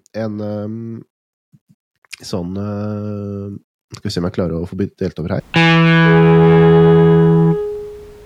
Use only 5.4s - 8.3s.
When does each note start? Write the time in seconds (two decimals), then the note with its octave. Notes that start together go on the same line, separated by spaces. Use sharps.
5.56 E3
6.05 G#4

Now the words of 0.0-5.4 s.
en um, sånn uh, Skal vi se om jeg klarer å få delt over